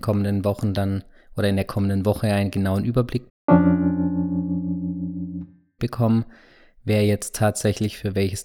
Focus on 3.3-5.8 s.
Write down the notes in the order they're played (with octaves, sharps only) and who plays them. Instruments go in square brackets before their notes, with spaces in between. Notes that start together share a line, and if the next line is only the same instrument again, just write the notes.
[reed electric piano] F2 F3 C#4 D4